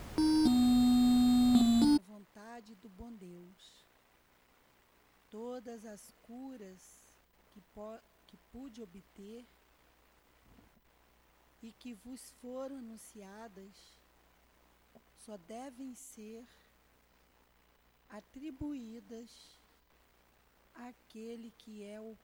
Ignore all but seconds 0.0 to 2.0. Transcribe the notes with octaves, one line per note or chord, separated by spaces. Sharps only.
D#4
B3
A#3
D4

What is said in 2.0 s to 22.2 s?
vontade do bom Deus. Todas as curas que, que pude obter e que vos foram anunciadas só devem ser atribuídas àquele que é o